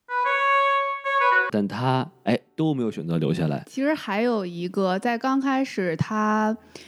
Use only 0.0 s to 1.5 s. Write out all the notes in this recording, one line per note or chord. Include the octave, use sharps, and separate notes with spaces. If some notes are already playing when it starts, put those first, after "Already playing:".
B4
C#5
C#5
B4
F#4